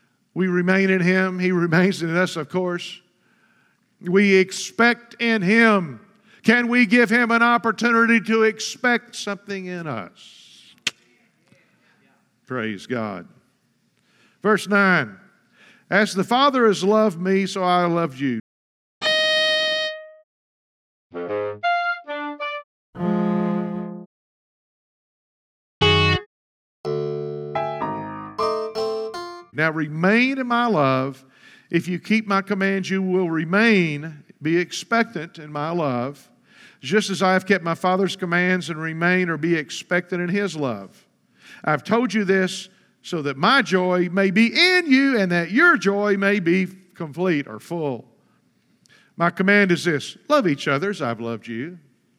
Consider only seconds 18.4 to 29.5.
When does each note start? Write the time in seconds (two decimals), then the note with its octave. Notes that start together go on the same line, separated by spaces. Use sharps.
19.02 D#5
21.14 F2
21.28 G#2
21.64 F5
22.07 D4
22.40 D5
22.97 F3 G#3
25.82 F#2 D#3 F#4 G#4
26.85 D2
27.55 E5 G5 G#5
27.81 G#1 A#5
28.39 A3 D#4 C6 D6
28.75 A3 C4
29.14 F4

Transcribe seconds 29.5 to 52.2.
Now remain in my love. If you keep my commands, you will remain, be expectant in my love, just as I have kept my Father's commands and remain or be expectant in his love. I've told you this so that my joy may be in you and that your joy may be complete or full. My command is this love each other as I've loved you.